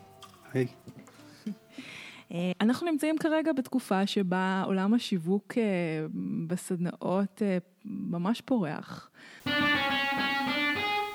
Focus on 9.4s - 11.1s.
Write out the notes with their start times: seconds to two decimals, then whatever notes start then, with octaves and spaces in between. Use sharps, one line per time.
9.47 D4
9.61 D4
9.75 C#4
9.90 C#4
10.18 C#4
10.48 D4
10.77 G#4